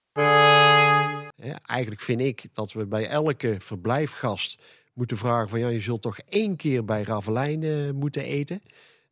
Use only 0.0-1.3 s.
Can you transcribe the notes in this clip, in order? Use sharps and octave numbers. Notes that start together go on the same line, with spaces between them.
D3 G#4